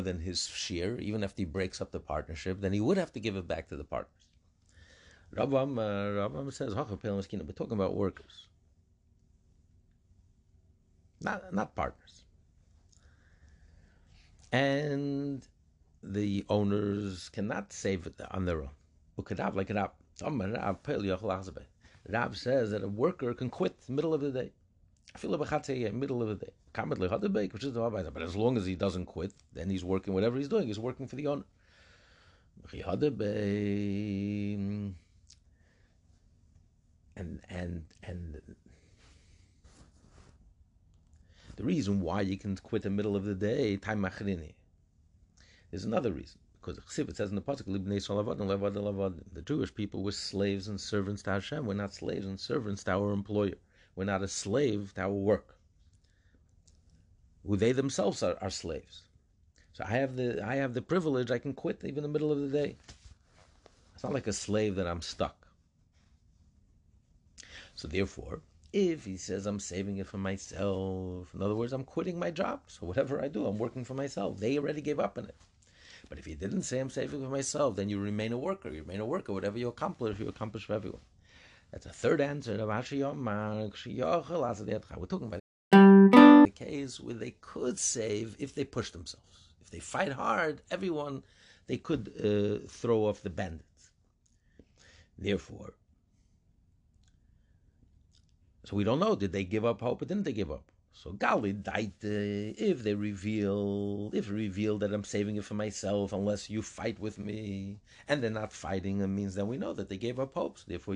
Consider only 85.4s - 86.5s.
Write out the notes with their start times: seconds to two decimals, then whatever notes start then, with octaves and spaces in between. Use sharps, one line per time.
85.73 G3
86.13 B3 D4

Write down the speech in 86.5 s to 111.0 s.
a case where they could save if they push themselves. If they fight hard, everyone, they could uh, throw off the bandits. Therefore, so we don't know, did they give up hope or didn't they give up? So Gali died if they reveal if reveal that I'm saving it for myself unless you fight with me and they're not fighting it means that we know that they gave up hope, so therefore